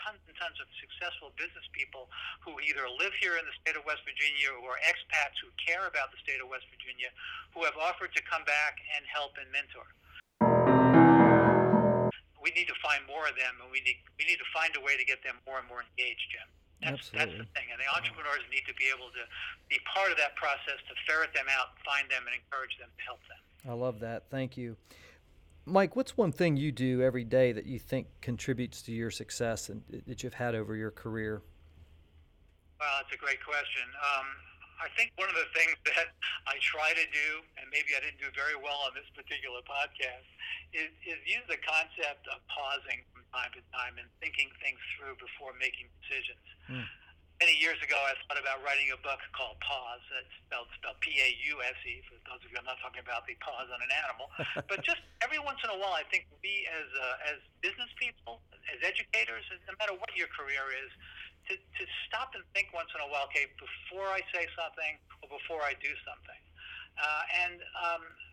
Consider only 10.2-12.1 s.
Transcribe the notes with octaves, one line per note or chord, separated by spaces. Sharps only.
E1
C3
E2
E1
E1
E1